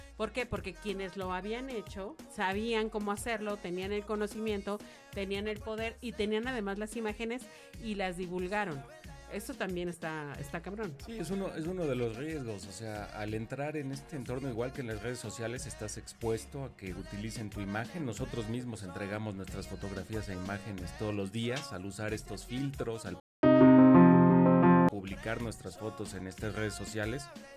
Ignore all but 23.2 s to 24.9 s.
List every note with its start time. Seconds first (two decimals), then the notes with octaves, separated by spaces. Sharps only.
23.43 C3 D#4
23.61 C3
23.78 C4
23.94 F3
24.12 C3
24.30 C3
24.46 C4
24.63 F3